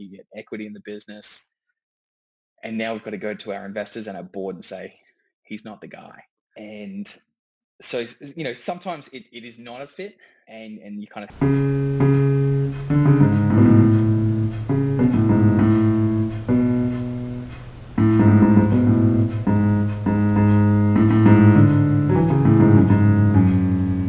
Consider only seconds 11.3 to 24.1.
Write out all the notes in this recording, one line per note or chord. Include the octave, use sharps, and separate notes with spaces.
C#3
C#3
D3
C#3
G#2
A2
B2
A2
C#3
B2
A2
G#2
A2
B2
A2
G#2
A2
G#2
G#2
B2
A2
G#2
G#2
G#2
A2
A2
G#2
D3
F#3
E3
C#3
A2
G#2
F#2
G#2
F#2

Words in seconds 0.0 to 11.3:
He get equity in the business, and now we've got to go to our investors and our board and say he's not the guy. And so you know sometimes it, it is not a fit, and and you kind of